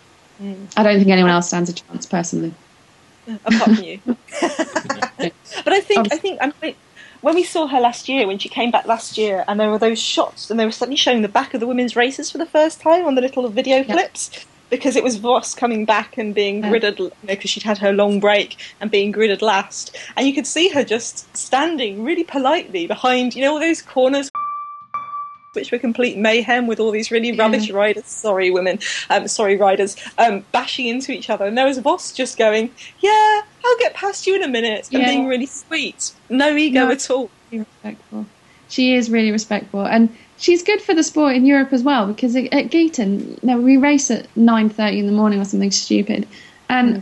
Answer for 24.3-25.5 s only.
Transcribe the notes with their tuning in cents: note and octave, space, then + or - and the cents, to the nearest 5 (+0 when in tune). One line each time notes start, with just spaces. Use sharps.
D6 -10
D6 -20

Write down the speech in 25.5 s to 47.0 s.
which were complete mayhem with all these really Yeah. rubbish riders, sorry women, um, sorry riders, um, bashing into each other. And there was Vos just going, yeah, I'll get past you in a minute, and Yeah. being really sweet. No ego No. at all. respectful. She is really respectful, and she's good for the sport in Europe as well. Because at at Gieten, you know, we race at nine thirty in the morning or something stupid, and hmm.